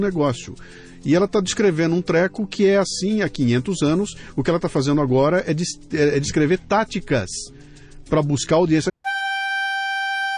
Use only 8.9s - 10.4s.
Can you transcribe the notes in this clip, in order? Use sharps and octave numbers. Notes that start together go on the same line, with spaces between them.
G5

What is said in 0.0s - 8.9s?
negócio. E ela está descrevendo um treco que é assim há 500 anos. O que ela está fazendo agora é, é, é descrever táticas para buscar audiência.